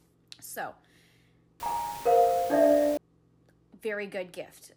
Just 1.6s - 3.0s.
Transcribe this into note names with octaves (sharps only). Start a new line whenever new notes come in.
G#5 A#5
A#4 C5 F5
D4 D#4 D5 E5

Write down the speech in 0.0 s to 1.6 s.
So,